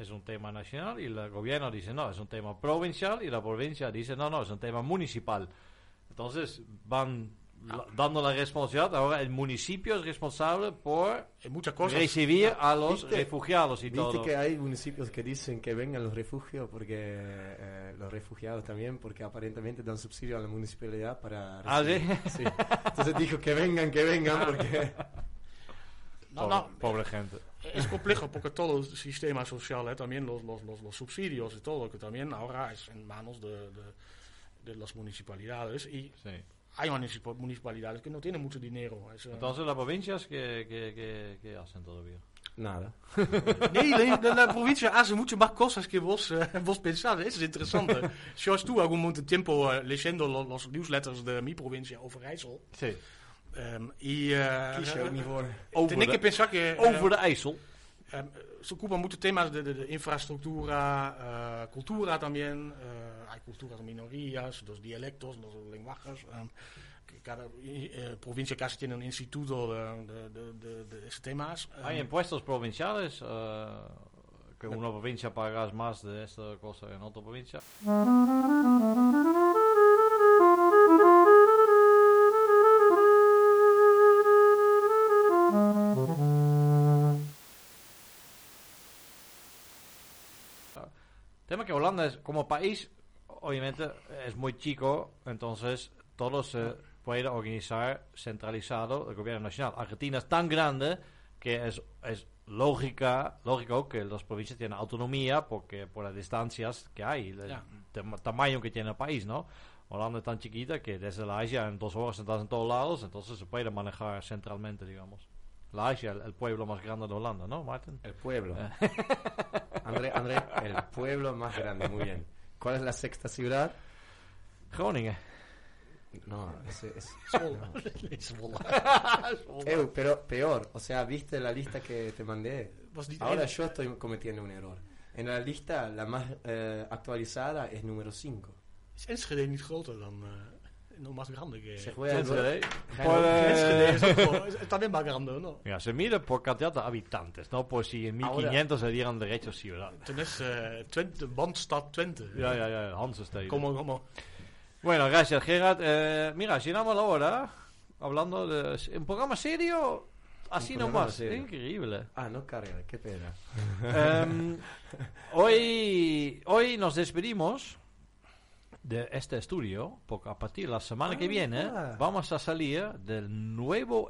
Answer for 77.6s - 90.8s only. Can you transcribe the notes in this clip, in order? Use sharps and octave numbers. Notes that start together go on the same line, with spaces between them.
G#3
B3
C4
C4
D4
B3
A3
B3
D4
E4
F4
A4
G#4
A4
A4
G#4
F4
F4
G#4
E4
G#4
F4
G#4
A4
A4
G#4
A4
G#4
A4
G#4
F4
G#4
G#4
G#4
G#4
A4
G#4
G#4
F4
G#3
G#3
C3
E3
D3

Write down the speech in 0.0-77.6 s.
es un tema nacional y el gobierno dice, no, es un tema provincial y la provincia dice, no, no, es un tema municipal. Entonces van la- dando la responsabilidad, ahora el municipio es responsable por muchas cosas. recibir a los ¿Viste? refugiados y ¿Viste todo. que hay municipios que dicen que vengan los refugios porque eh, los refugiados también porque aparentemente dan subsidio a la municipalidad para Ah, recibir- ¿sí? Sí. Entonces dijo que vengan, que vengan porque No, Pobre, no, pobre gente. Es complejo porque todo el sistema social, eh, también los, los, los, los subsidios y todo, que también ahora es en manos de, de, de las municipalidades. Y Sí. Hay municipa- municipalidades que no tienen mucho dinero. Es, eh, Entonces las provincias que, que, que, que hacen todavía. nada. nee, la, provincia hace mucho más cosas que vos, eh, vos pensás. Eso es interesante. Yo estuve algún momento de tiempo eh, leyendo lo- los, newsletters de mi provincia, Overijssel. Sí. Em, y eh, Kies je ook niet voor. Over tenía de- que pensar que... eh, Over de IJssel. Eh, se ocupan muchos temas de, de, de infraestructura, eh, cultura también. eh, hay culturas minorías, los dialectos, los lenguajes. eh, que cada provincia casi tiene un instituto de, de, esos temas. eh, Hay impuestos provinciales. que una provincia pagas más de esta cosa en otra provincia.